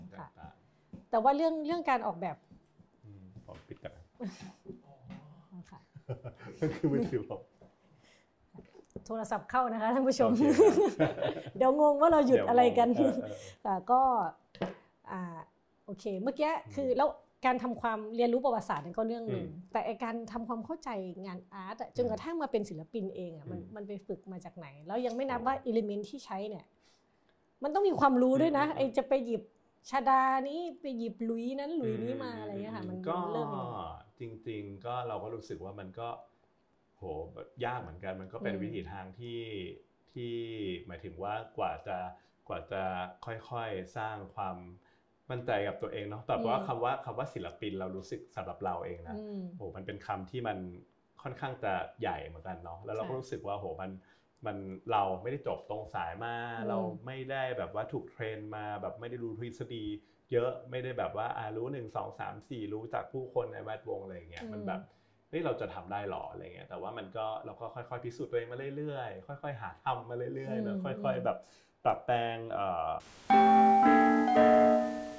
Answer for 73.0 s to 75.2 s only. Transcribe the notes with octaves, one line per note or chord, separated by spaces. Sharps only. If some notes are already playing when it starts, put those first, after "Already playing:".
A3 C4 G4 G5
A#3 D4 A4
F#5
A#3 D4 A4 D#5